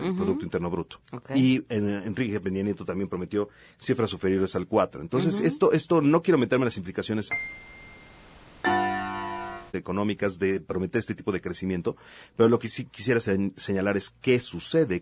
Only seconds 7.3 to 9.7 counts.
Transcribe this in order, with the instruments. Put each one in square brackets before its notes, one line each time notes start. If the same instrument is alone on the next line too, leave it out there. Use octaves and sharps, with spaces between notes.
[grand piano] C7
[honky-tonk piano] G2 F4 A6 [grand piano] F#5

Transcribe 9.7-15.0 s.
económicas de prometer este tipo de crecimiento, pero lo que sí quisiera se- señalar es qué sucede